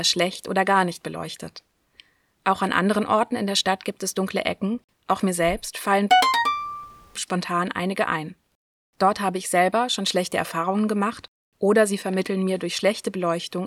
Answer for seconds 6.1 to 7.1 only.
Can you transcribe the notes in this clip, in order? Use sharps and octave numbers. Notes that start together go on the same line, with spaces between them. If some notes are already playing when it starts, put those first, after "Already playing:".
F#5
C6
A#5
D6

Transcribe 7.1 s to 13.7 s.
spontan einige ein. Dort habe ich selber schon schlechte Erfahrungen gemacht oder sie vermitteln mir durch schlechte Beleuchtung